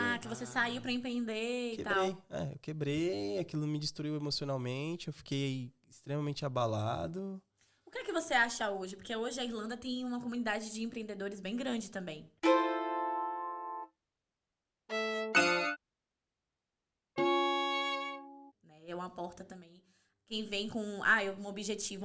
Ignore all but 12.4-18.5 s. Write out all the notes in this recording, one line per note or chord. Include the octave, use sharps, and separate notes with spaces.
E4 F4 A4 C5
A3 E5
F3 D4 F5 D#6 F#6 C#7 E7
C#4 F4 C#5